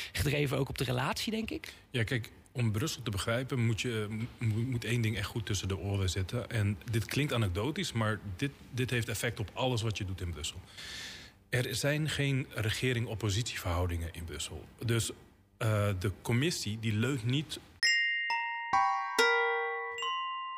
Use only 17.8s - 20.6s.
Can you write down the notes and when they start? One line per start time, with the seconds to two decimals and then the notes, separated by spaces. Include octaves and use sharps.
17.83 A#6 C7 F7
18.30 A#5
18.73 G5 B5 C#6
19.19 A#4 B6
19.98 C6 F7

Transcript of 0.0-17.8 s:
gedreven ook op de relatie, denk ik? Ja, kijk, om Brussel te begrijpen moet, je, moet één ding echt goed tussen de oren zitten. En dit klinkt anekdotisch, maar dit, dit heeft effect op alles wat je doet in Brussel. Er zijn geen regering-oppositieverhoudingen in Brussel. Dus uh, de commissie die leunt niet